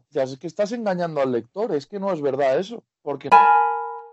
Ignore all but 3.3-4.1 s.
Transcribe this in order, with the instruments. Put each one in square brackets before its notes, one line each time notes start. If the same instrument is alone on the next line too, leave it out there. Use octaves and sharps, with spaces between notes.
[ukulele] A#4 G#5 A5 B5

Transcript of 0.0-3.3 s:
O sea, es que estás engañando al lector, es que no es verdad eso, porque